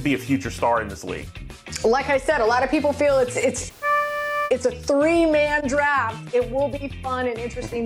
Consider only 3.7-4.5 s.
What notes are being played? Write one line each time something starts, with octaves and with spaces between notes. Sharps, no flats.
D5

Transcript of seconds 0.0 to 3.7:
be a future star in this league. Like I said, a lot of people feel it's it's